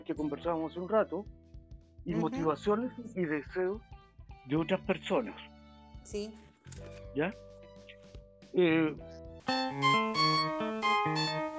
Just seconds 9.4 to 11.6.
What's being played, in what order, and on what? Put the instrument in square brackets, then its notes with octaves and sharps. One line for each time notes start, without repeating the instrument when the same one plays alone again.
[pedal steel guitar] C4 [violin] A5
[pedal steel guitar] C#3
[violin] C6
[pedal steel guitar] A3
[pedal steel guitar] D#3 [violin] C#6
[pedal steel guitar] D#4
A3
[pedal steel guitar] G#4 [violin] C6
[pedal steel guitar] D#3
[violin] A5
[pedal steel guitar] D#4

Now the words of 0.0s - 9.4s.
que conversábamos hace un rato y motivaciones y deseos de otras personas. Sí. ¿Ya? Eh,